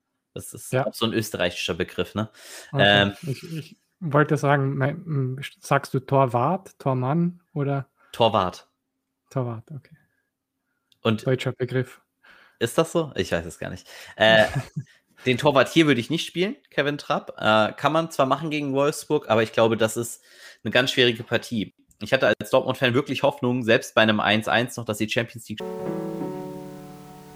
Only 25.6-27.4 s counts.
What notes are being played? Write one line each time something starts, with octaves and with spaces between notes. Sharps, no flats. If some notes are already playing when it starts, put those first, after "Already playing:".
Already playing: F#3 A3
F#3
E3 G3
D3 F#3